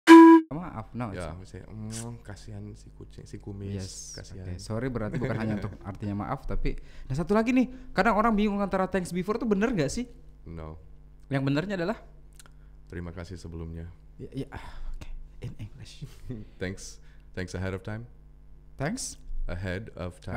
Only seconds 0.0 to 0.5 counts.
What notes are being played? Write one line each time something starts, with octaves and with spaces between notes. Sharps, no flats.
E4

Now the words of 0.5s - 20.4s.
minta maaf no Ya, misalnya, mm, kasihan si kucing, si kumis, Yes, kasihan. oke. Sorry berarti bukan hanya untuk artinya maaf tapi nah satu lagi nih, kadang orang bingung antara thanks before tuh bener gak sih? No, Yang benernya adalah terima kasih sebelumnya. ya, ya ah, oke in English. thanks, thanks ahead of time. Thanks Ahead of time.